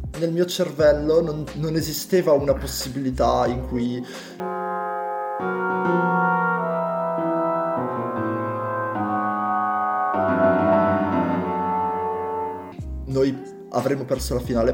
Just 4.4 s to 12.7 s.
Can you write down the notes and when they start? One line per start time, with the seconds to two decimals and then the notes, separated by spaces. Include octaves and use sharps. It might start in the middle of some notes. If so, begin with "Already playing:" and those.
Already playing: F#3 F4 G#4 C5
5.39 F#3 B3 D4 F#4 A#4
5.70 F#3
5.85 F3
6.58 B3 D#4 G4 B4 E5
7.18 E3
7.76 B2 C#4 E4 G#4 C5
7.96 A#2
8.16 A2
8.95 G#2 D#4 G#4 C#5 F#5
10.13 G2 F#4 B4 E5
10.28 F2
10.43 F#2
10.59 G#2
10.72 G2
11.12 F2
11.32 F#2 D4 F#4 A4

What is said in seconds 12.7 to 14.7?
noi avremmo perso la finale.